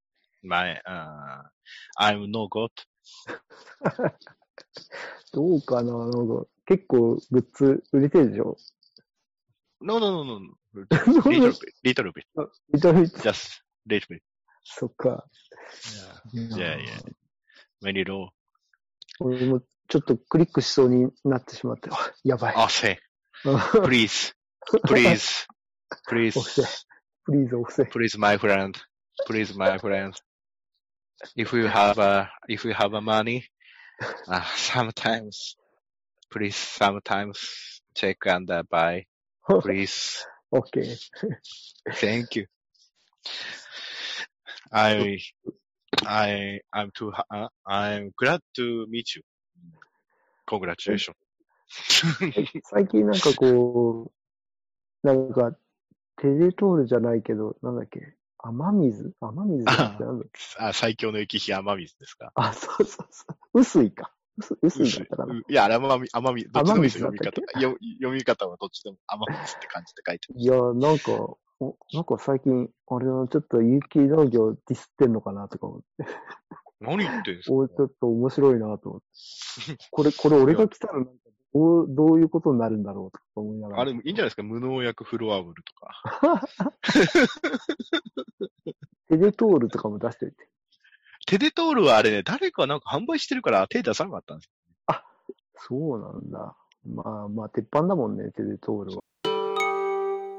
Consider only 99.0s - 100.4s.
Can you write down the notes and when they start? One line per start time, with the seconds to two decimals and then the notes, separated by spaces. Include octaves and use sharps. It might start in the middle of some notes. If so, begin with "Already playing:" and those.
99.25 G3 A4
99.56 G4 D#6 C#7